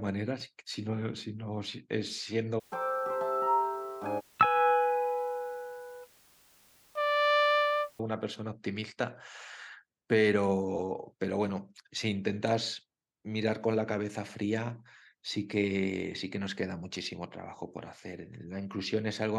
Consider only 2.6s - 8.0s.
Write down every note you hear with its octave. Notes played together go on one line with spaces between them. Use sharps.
A4 C5 G5 D6
G4 C5
E5 A5
A#5
G#2 D4 G#5
B4 G#5 E6
D5